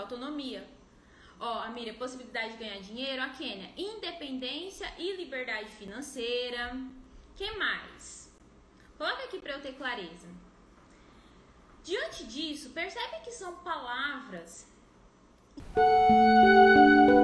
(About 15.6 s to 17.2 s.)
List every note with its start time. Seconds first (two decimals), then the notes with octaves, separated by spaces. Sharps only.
15.77 A4 F#5
16.09 A3
16.43 G4
16.76 D4
17.08 B4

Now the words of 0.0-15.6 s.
autonomia. Ó, a Miriam, possibilidade de ganhar dinheiro, a Kênia, independência e liberdade financeira. Quem mais? Coloca aqui para eu ter clareza. Diante disso, percebe que são palavras e